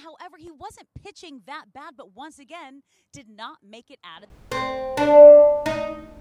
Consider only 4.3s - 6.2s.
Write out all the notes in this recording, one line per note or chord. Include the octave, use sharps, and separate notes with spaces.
C4
D4
D#4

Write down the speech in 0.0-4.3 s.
However, he wasn't pitching that bad, but once again did not make it out of